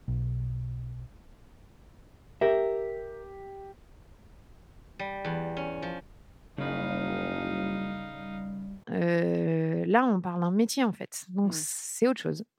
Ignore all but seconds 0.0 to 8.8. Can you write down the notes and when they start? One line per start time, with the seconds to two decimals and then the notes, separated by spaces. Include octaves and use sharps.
0.08 B1
2.41 G4 A#4 E5
4.99 G3
5.25 E2
5.57 C#4
5.82 F3
6.58 F#1 C#3 G3 D#4 F5 B5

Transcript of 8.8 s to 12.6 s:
là, on parle d'un métier en fait. Donc, c'est autre chose.